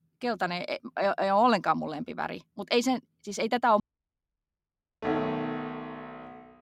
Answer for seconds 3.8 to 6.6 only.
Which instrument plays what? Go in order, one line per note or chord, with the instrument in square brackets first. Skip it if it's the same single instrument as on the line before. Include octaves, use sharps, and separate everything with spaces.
[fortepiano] B1 D#3 A3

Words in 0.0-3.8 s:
keltainen ei, ei, ei ole ollenkaan mun lempiväri, mutta ei, sen, siis ei tätä ole